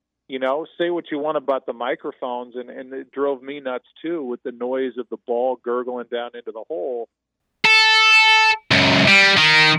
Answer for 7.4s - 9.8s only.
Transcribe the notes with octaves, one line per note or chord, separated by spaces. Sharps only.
A4
C#2 F#2
G3
D#3